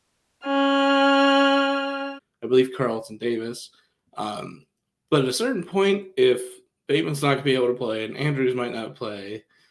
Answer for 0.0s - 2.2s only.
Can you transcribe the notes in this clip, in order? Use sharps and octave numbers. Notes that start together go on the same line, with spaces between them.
C#4 F6